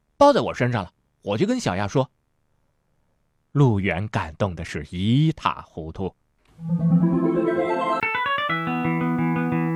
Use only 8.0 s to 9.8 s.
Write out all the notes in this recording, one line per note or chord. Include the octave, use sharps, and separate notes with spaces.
A4
B4
C#5
D5
E3 E5
B3
E3
B3
E3
B3
E3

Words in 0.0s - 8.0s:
包在我身上了，我就跟小亚说。”陆远感动的是一塌糊涂。